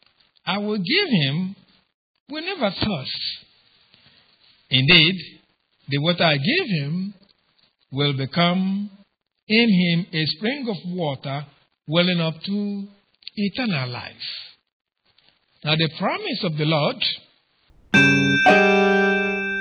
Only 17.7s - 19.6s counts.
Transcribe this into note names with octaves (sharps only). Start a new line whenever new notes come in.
G2 C#3 G6 D7 E7
G3 G#4 D#5 F#5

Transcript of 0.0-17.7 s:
I will give him will never thirst. Indeed, the water I give him will become in him a spring of water welling up to eternal life. Now, the promise of the Lord,